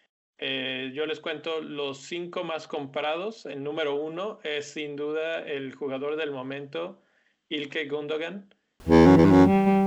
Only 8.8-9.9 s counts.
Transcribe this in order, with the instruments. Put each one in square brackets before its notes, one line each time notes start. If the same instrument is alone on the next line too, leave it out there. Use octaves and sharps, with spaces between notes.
[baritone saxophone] E2 [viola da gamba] E3
[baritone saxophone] F#2
E2
G2
F#2
[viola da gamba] G3